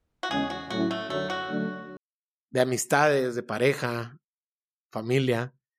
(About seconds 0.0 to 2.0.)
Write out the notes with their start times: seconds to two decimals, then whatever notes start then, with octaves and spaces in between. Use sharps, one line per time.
0.23 F#4
0.30 E2 C#3 G#3 C#4 G#4
0.50 F#4
0.70 A2 F#3 C#4 E4 F#4
0.91 A3
1.10 F#2 D3 F#3 A3
1.30 F#4
1.50 D3 F#3 A3 D4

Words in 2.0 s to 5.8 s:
de amistades, de pareja, familia,